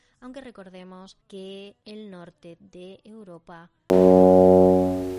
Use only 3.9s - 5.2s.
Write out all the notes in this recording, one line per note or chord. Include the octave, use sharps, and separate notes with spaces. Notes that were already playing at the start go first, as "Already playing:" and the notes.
Already playing: F#2